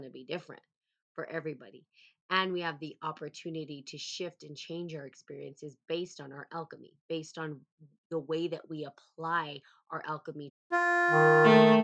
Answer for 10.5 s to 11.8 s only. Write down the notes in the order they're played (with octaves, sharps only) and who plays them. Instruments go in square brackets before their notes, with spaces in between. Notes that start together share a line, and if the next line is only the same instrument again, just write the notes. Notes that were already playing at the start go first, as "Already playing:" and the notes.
[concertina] F4
[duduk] D#3
[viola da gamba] A3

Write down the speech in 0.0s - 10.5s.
to be different for everybody. And we have the opportunity to shift and change our experiences based on our alchemy, based on the way that we apply our alchemy